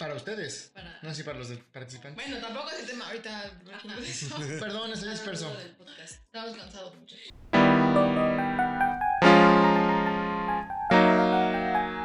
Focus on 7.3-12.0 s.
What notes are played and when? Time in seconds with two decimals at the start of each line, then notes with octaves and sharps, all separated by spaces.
7.53 D#3 G3 B3 E4 D5
7.96 D5
8.17 D#5
8.38 G5
8.59 F#5
8.81 G5
9.01 G#5
9.22 F3 G#3 C#4 F4 A#5
9.64 A#5
9.76 A5
9.89 A#5
10.06 A5
10.48 G#5
10.70 G5
10.90 F#3 A#3 D#4 F5
11.05 E5
11.18 F5
11.33 F#5
11.54 G5
11.75 G#5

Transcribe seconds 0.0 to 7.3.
Para ustedes. Para. No sé si para los participantes. Bueno, tampoco es el tema ahorita. Perdón, estoy disperso. Estamos cansados mucho.